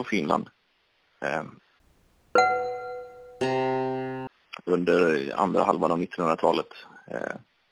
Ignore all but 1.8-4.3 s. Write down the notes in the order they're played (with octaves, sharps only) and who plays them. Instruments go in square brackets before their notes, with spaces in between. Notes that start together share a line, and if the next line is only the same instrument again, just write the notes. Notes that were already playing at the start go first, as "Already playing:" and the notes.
[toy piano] B4 F#5
[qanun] C3 A#5